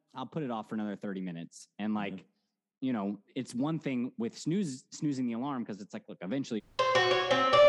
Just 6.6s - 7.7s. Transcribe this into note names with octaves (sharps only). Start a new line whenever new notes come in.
C5
F#4
C#5
C4
D5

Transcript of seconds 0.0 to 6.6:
I'll put it off for another 30 minutes. And like, mm-hmm. You know, it's one thing with snooze snoozing the alarm because it's like, look, eventually